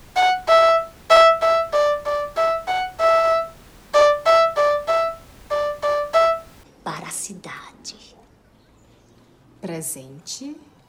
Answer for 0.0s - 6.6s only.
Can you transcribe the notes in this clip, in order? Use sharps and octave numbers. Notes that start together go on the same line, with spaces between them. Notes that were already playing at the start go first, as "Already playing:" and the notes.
F#5
E5
E5
E5
D5
D5
E5
F#5
E5
D5
E5
D5
E5
D5
D5
E5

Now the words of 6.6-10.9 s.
para a cidade. Presente?